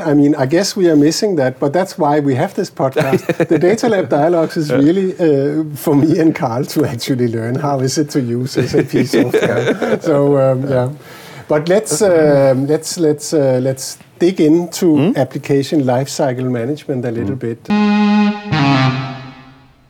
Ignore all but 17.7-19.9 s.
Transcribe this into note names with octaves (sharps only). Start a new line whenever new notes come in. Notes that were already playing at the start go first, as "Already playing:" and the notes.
Already playing: G#3
D#3
C#3
C3